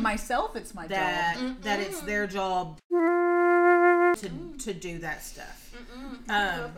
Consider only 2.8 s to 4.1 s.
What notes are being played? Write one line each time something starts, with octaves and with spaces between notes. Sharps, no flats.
F4
E4
F4